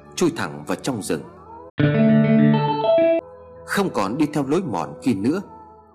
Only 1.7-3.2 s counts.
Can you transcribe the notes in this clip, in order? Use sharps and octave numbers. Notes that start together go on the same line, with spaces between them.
D3
A3
D3
A3
D3
A4
A4
E5
E4